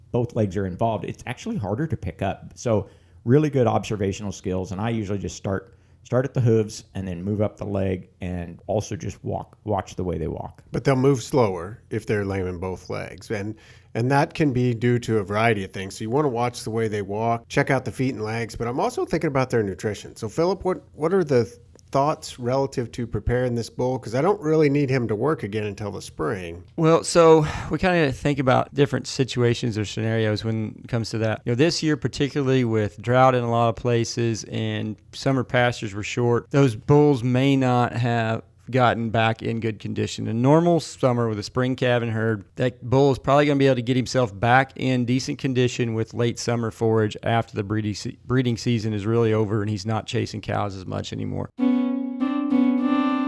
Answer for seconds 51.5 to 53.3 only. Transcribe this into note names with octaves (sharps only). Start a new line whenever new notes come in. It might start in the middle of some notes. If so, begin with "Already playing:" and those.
B3 C#4
C4 D4
B3 C#4
C4 D4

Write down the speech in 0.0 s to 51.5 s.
both legs are involved, it's actually harder to pick up. So really good observational skills. And I usually just start start at the hooves and then move up the leg and also just walk watch the way they walk. But they'll move slower if they're lame in both legs, and and that can be due to a variety of things. So you want to watch the way they walk, check out the feet and legs. But I'm also thinking about their nutrition. So Philip, what what are the thoughts relative to preparing this bull? Because I don't really need him to work again until the spring. Well, so we kind of think about different situations or scenarios when it comes to that. You know, this year, particularly with drought in a lot of places and summer pastures were short, those bulls may not have gotten back in good condition. A normal summer with a spring calving herd, that bull is probably going to be able to get himself back in decent condition with late summer forage after the breeding breeding season is really over and he's not chasing cows as much anymore.